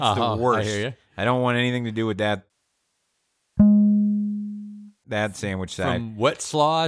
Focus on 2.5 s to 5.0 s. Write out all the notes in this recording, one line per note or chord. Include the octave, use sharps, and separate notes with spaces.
G#3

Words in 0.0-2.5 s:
Uh-huh, the worst. hear ya. I don't want anything to do with that